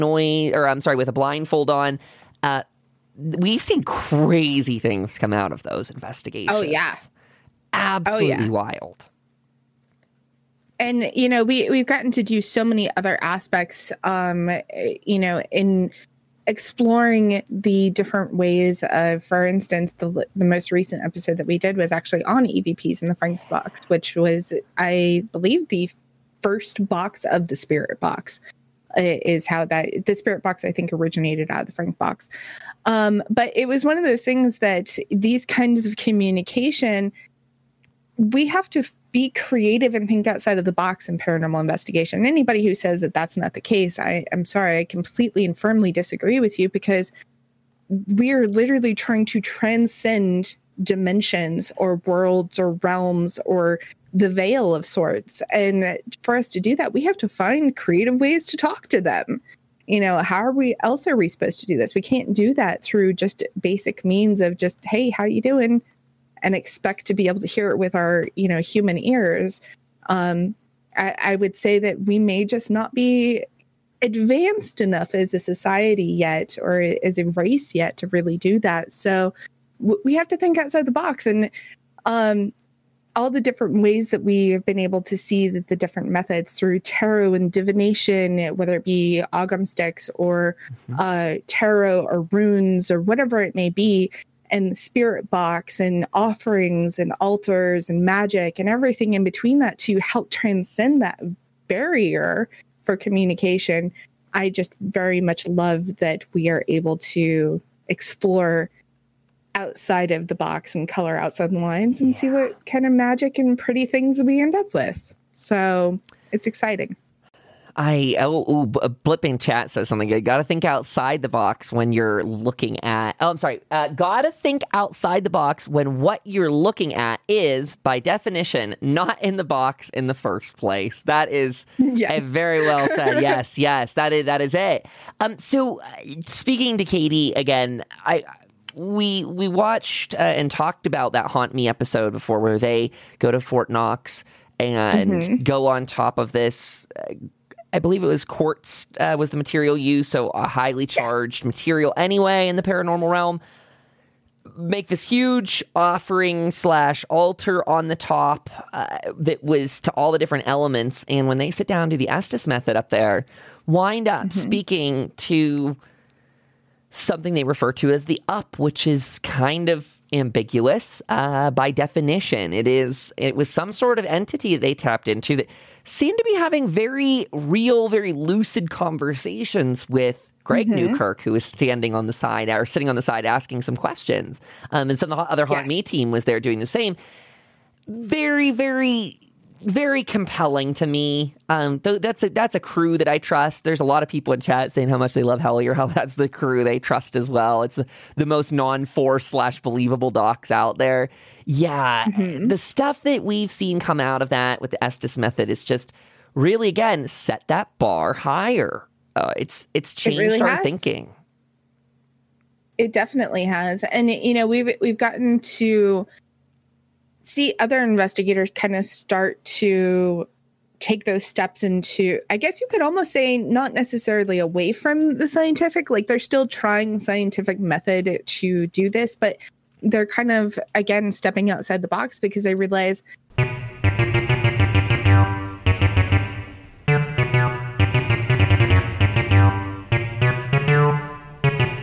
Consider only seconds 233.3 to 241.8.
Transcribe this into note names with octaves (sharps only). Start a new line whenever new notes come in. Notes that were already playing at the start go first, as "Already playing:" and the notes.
B2
G2
A#2
A#2
B2
A#2
G2
G2
A#2
G2
F#2
G2
F#2
G2
D3
B2
B2
G2
B2
A#2
B2
G2
G2
A#2
F#2
G2
A#2
G2
A#2
B2
C#3
D3
C#3
B2